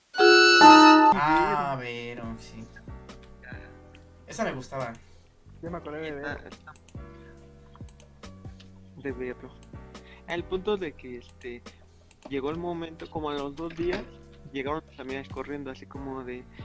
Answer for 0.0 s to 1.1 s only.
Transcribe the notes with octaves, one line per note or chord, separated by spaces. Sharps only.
F4 G#4 F#5 E6 F#6
D#4 A5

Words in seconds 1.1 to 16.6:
Ah, Vero, sí. Esa me gustaba. Yo me acordé de Vero. De verlo. El punto de que este llegó el momento, como a los dos días, llegaron sus amigas corriendo, así como de,